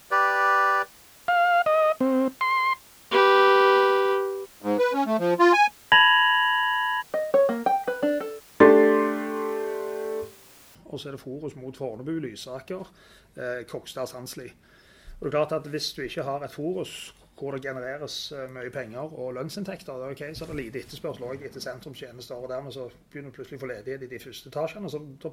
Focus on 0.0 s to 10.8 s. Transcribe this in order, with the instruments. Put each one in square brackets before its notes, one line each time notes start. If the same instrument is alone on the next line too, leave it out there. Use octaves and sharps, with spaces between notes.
[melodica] G4 B4 D5
[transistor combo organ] F5
D#5
C4
C6
[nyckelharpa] G4 B4
[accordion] G#2
B4
C#4
A3
F3
F4
G#5
[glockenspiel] A5 B5 G#6 A#6 F7 F#7
[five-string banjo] D#5
C#5
A#3
G5
B4
D4
A4
[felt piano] A3 D4 G4 C6 A6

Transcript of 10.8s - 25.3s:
Og så er det Forus mot Fornebu, Lysaker, eh, Kokstad, Sandsli. Og det er klart at Hvis du ikke har et Forus hvor det genereres eh, mye penger og lønnsinntekter, det okay, så er det lite etterspørsel også etter sentrumstjenester. og Dermed så begynner vi plutselig å få ledighet i de første etasjene, som det